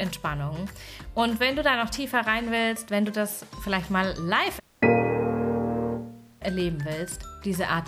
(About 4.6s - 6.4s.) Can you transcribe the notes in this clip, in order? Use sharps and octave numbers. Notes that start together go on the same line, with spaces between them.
D#1 D#2 A#2 A#3 B6 D#7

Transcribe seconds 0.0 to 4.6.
Entspannung. Und wenn du da noch tiefer rein willst, wenn du das vielleicht mal live